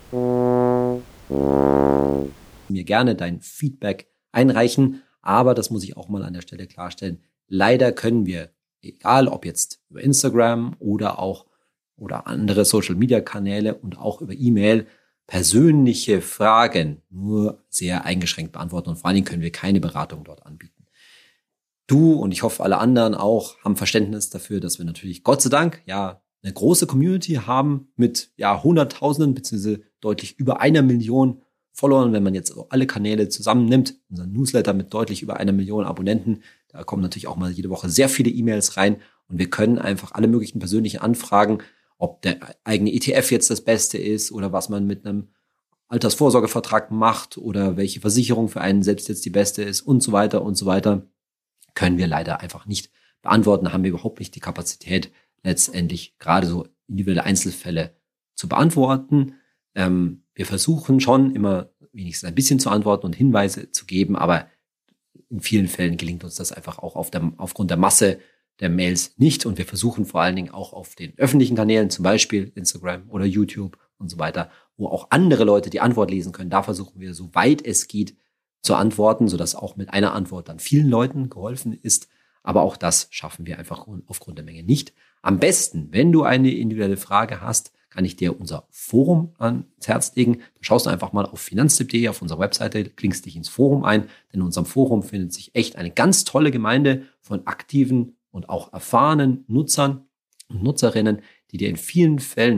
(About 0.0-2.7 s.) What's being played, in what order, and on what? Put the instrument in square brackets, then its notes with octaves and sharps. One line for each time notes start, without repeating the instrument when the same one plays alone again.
[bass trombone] B2
C#2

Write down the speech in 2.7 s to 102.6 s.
mir gerne dein Feedback einreichen. Aber das muss ich auch mal an der Stelle klarstellen. Leider können wir, egal ob jetzt über Instagram oder auch oder andere Social Media Kanäle und auch über E-Mail, persönliche Fragen nur sehr eingeschränkt beantworten und vor allen Dingen können wir keine Beratung dort anbieten. Du und ich hoffe alle anderen auch haben Verständnis dafür, dass wir natürlich Gott sei Dank ja eine große Community haben mit ja Hunderttausenden beziehungsweise deutlich über einer Million Followern, wenn man jetzt alle Kanäle zusammennimmt, unser Newsletter mit deutlich über einer Million Abonnenten, da kommen natürlich auch mal jede Woche sehr viele E-Mails rein und wir können einfach alle möglichen persönlichen Anfragen ob der eigene ETF jetzt das Beste ist oder was man mit einem Altersvorsorgevertrag macht oder welche Versicherung für einen selbst jetzt die beste ist und so weiter und so weiter, können wir leider einfach nicht beantworten, haben wir überhaupt nicht die Kapazität, letztendlich gerade so individuelle Einzelfälle zu beantworten. Ähm, wir versuchen schon immer wenigstens ein bisschen zu antworten und Hinweise zu geben, aber in vielen Fällen gelingt uns das einfach auch auf der, aufgrund der Masse der Mails nicht. Und wir versuchen vor allen Dingen auch auf den öffentlichen Kanälen, zum Beispiel Instagram oder YouTube und so weiter, wo auch andere Leute die Antwort lesen können. Da versuchen wir, so weit es geht, zu antworten, sodass auch mit einer Antwort dann vielen Leuten geholfen ist. Aber auch das schaffen wir einfach aufgrund der Menge nicht. Am besten, wenn du eine individuelle Frage hast, kann ich dir unser Forum ans Herz legen. Da schaust du einfach mal auf finanztipp.de auf unserer Webseite, klingst dich ins Forum ein, denn in unserem Forum findet sich echt eine ganz tolle Gemeinde von aktiven und auch erfahrenen Nutzern und Nutzerinnen, die dir in vielen Fällen